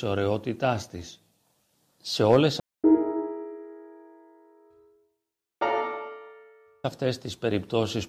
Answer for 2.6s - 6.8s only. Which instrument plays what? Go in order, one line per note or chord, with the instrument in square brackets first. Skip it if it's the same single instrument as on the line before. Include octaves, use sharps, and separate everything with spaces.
[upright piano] E4 G#4 A#4
[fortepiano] A4 D5 F5 A#5